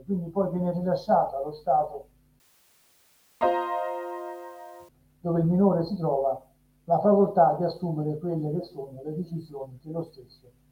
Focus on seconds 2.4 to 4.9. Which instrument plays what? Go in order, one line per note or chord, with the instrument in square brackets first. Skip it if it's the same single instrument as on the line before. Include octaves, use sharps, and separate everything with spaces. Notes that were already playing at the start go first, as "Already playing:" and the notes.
[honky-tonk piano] F4 C5 D#5 F5 A#5 C6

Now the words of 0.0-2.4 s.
Quindi poi viene rilasciata allo Stato